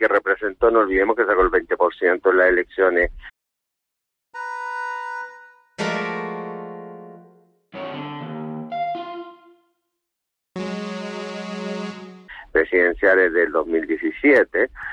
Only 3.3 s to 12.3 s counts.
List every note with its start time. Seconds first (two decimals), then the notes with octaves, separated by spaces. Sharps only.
4.34 B4 A#5
5.78 F3 G#3 A3 F#4 A#4 D5
7.74 G2 C#5
7.92 D3
8.21 D#2
8.72 F5
8.95 F4
10.56 F#3 G#3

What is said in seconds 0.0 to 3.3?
que representó, no olvidemos que sacó el 20% en las elecciones